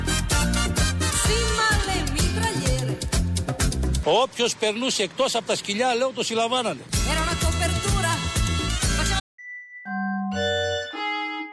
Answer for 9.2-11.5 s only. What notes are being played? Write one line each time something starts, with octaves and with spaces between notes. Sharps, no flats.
B6
G3 F#5 C6 G6
F#2 A#4 D5 F#5 F#6 A6
D#4 G#4 E6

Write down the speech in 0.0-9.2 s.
Όποιος περνούσε εκτός από τα σκυλιά, λέω το συλλαμβάνανε.